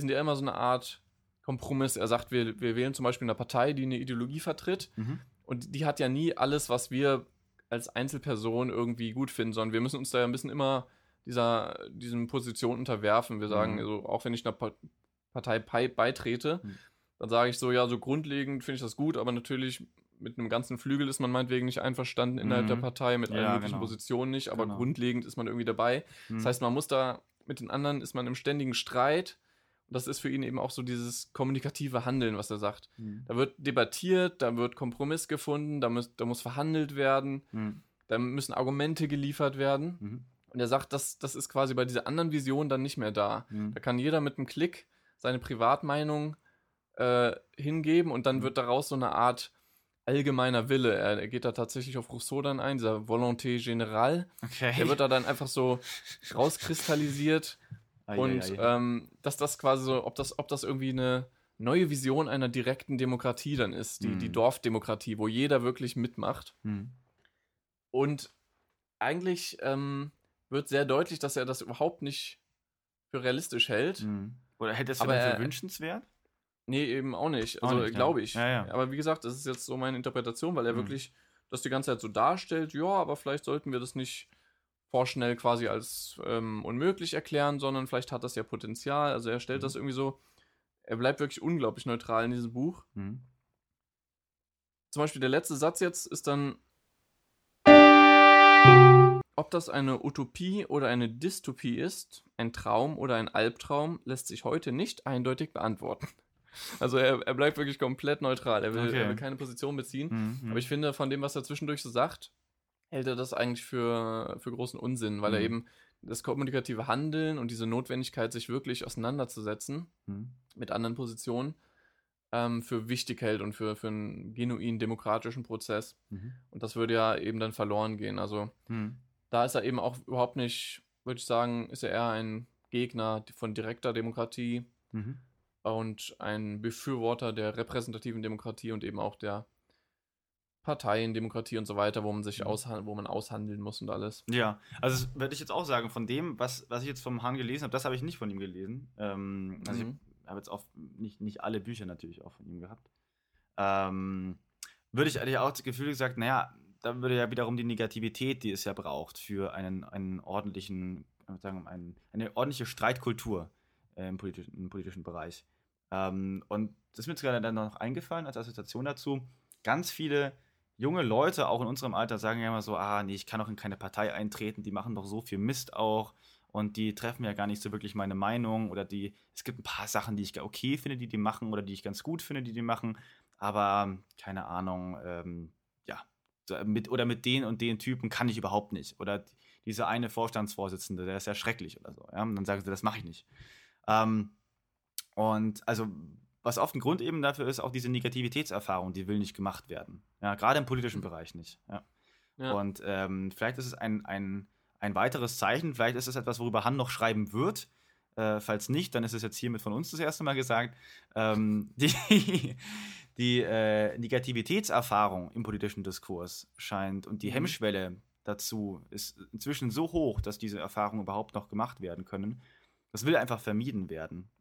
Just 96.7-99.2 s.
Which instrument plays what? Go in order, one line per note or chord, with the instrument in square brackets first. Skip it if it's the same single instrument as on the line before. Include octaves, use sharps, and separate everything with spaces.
[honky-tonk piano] D4 [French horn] G4
[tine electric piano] C3 F#4